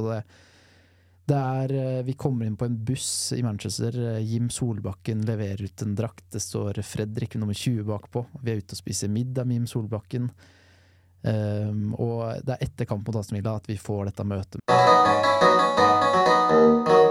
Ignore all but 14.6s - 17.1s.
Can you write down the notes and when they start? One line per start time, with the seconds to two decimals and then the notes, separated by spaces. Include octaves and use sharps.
14.69 B2 F#3 C#4
14.79 E4
14.87 B3 D#4
15.05 G#2 C#4
15.23 C#4 E4
15.41 F#3 B3 D#4
15.59 C#4
15.77 G#2 B3 D#4
16.02 C#4
16.13 F#3
16.26 B3 D#4
16.50 D#2
16.86 D#3 F#3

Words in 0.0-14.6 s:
og det det er, eh, Vi kommer inn på en buss i Manchester. eh, Jim Solbakken leverer ut en drakt. Det står Fredrik nummer 20 bakpå. Vi er ute og spiser middag med Jim Solbakken. Um, og det er etter kamp mot Aston Villa at vi får dette møtet